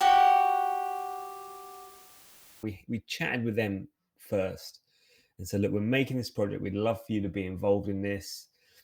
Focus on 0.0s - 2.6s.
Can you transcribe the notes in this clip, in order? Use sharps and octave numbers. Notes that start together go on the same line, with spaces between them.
F#4 G4 F#5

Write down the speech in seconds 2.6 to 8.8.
we, we chatted with them first and said, Look, we're making this project. We'd love for you to be involved in this.